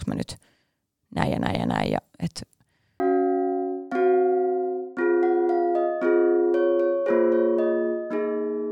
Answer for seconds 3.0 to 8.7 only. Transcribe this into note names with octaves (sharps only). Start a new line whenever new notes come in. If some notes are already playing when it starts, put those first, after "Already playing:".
Already playing: C#4 F#4 F5
C4 F#4 F5
C4 F4 G#4
F#5
F5
D#5
C4 F4 G#4
C#5
C#5
A#3 F4 G#4 C5
C#5
D#5
A#3 D#4 G#4